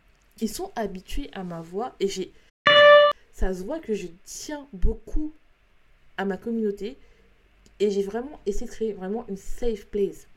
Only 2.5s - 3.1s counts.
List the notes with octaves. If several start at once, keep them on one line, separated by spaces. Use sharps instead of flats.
D5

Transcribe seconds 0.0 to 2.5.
ils sont habitués à ma voix. Et j'ai,